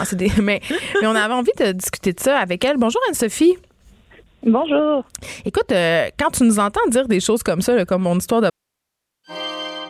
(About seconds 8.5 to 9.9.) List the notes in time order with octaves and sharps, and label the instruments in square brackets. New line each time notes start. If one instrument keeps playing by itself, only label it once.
[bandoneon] F3 D#4 [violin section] G4 C6 G6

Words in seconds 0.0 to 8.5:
C'est des, mais, mais on avait envie de discuter de ça avec elle. Bonjour Anne-Sophie. Bonjour. Écoute, euh, quand tu nous entends dire des choses comme ça, comme mon histoire de